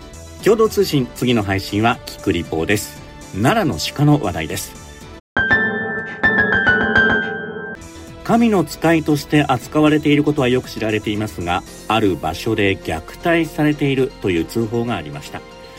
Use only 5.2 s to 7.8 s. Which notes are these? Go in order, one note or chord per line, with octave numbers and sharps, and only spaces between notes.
G6
A6
A6
G#6
G6
F#6
G6
G6
G6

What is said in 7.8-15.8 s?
神の使いとして扱われていることはよく知られていますがある場所で虐待されているという通報がありました。